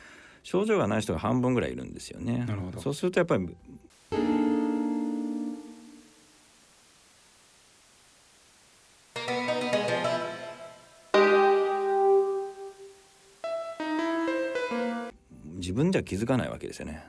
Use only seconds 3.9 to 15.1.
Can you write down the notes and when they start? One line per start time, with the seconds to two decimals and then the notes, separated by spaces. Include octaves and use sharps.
4.12 A#3 D4 D#4 G#4 A4
9.16 A#3
9.28 B3
9.48 D#4
9.61 B3
9.73 G#3
9.88 F3
10.04 E4
11.14 G#3 G4 D#5
13.44 E5
13.80 D#4
13.99 E4
14.28 C5
14.55 B4
14.71 A#3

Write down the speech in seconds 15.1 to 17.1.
自分では気づかないわけですよね。